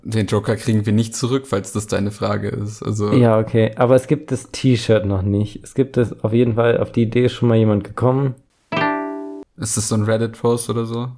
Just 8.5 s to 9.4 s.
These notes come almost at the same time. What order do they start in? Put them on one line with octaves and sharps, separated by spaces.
E4 G4 D4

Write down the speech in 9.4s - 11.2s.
Ist das so ein Reddit-Post oder so?